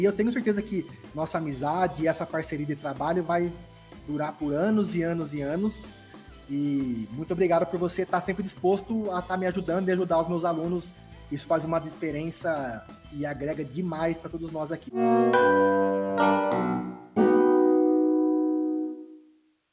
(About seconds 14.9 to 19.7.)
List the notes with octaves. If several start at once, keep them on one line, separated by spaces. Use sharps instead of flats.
B2 A#3 F#4
G2 B4 G5
G3 D4 A#4
B1
B3 D#4 F#4 G4 B4 F#5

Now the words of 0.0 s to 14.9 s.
Eu tenho certeza que nossa amizade e essa parceria de trabalho vai durar por anos e anos e anos. E muito obrigado por você estar sempre disposto a estar me ajudando e ajudar os meus alunos. Isso faz uma diferença e agrega demais para todos nós aqui.